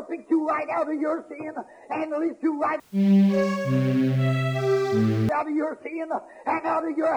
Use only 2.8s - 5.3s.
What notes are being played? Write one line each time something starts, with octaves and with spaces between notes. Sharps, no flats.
G3
C#5
C3
E5
G4
A2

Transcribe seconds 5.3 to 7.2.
out of your sin and out of your